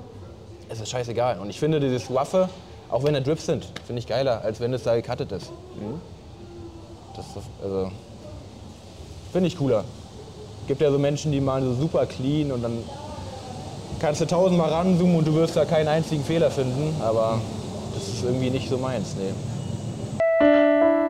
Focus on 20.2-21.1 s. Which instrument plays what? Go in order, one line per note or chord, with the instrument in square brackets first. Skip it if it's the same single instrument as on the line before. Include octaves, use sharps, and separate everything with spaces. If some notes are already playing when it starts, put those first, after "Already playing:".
Already playing: [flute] E5
[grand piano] D4
E4